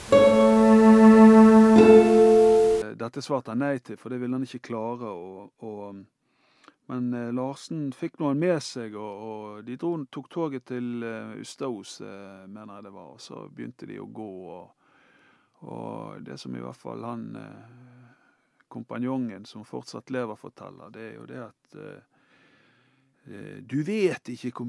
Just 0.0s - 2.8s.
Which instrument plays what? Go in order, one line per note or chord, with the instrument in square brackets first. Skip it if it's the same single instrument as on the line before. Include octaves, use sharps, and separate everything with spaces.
[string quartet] A3 [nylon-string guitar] C#5
[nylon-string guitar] F4 A4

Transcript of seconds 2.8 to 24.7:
dette svarte han nei til, for det ville han ikke klare. og, og men eh, Larsen fikk noen med seg, og, og de dro, tok toget til eh, Ustaos, eh, mener jeg det var. Og så begynte de å gå. Og, og det som i hvert fall han kompanjongen som fortsatt lever, forteller, det er jo det at eh, du vet ikke hvor